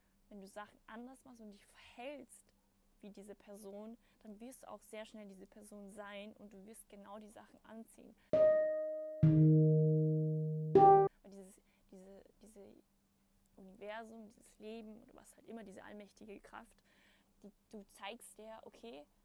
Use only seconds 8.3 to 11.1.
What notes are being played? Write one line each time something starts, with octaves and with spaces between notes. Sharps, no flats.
D#5
D#3
G4